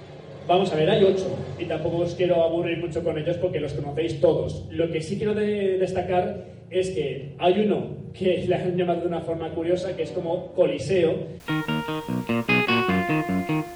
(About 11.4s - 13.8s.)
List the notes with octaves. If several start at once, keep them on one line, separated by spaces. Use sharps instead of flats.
D#3 A#4
D#2 A#4
D#3
B1
A#2
B1 G#4
A#2 F#4
F#2 F4
D#3
F#2
D#3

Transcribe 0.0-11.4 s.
Vamos a ver, hay ocho, y tampoco os quiero aburrir mucho con ellos porque los conocéis todos. Lo que sí quiero de- destacar es que hay uno que le han llamado de una forma curiosa, que es como Coliseo,